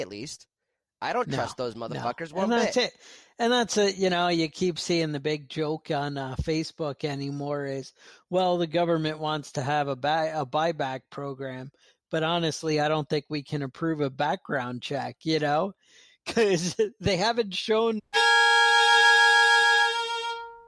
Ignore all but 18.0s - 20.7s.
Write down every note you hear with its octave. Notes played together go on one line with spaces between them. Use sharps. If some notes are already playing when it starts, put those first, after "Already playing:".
A#4 G#5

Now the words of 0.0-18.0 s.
at least. I don't No, trust those No. motherfuckers and one that's bit. it. And that's it. You know, you keep seeing the big joke on uh, Facebook anymore is, well, the government wants to have a, buy, a buyback program. But honestly, I don't think we can approve a background check, you know, because they haven't shown